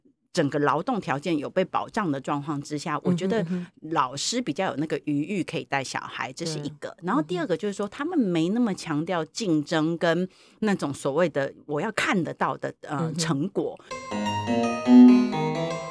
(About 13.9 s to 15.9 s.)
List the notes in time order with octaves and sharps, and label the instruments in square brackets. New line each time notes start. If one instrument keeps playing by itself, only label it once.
[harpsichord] C5
G#2
A#5
A#2
D#5
B2
G#3
D#3
E3
C5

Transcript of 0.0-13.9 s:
整个劳动条件有被保障的状况之下，我觉得老师比较有那个余裕可以带小孩，这是一个。然后第二个就是说，他们没那么强调竞争跟那种所谓的我要看得到的呃成果。